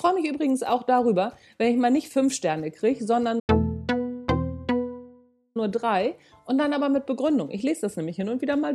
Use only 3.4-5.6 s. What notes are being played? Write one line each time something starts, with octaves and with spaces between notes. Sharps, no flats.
E2 B2 A3 A4
B3 B4
E2 B2 C4 C5
B3 B4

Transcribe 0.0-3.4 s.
freue mich übrigens auch darüber, wenn ich mal nicht fünf Sterne kriege, sondern